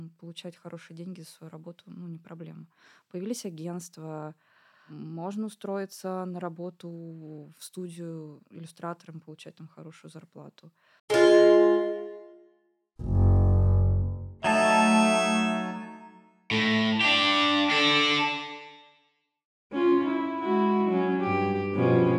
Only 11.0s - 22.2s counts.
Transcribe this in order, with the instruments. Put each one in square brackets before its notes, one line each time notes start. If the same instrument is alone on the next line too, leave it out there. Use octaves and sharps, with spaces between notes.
[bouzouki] G#3 F4
[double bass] F#1
[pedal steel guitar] F#3 D#4 A5 [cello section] A3 [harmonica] E5
[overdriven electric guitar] A2
D4 G4
D4 A4
[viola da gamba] C#4 F4
E4
G#3 E4 F#4
F#3 C#4
G2 G4
B2 F3 C#4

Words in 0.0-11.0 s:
получать хорошие деньги за свою работу, ну, не проблема. Появились агентства, можно устроиться на работу в студию иллюстратором, получать там хорошую зарплату.